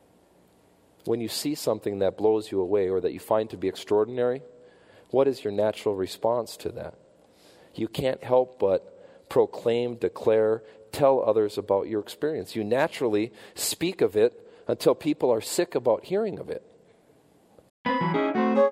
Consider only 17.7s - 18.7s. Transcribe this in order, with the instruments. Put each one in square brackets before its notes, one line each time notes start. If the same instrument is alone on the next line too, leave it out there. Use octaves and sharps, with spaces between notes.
[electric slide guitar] B3 C4 [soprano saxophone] B5
[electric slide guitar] E3 F#3
[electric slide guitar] C#4 D#4 E4 [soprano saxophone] G#4
[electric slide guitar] A3 C4 [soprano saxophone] F#4
[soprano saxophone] G#4 [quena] C#5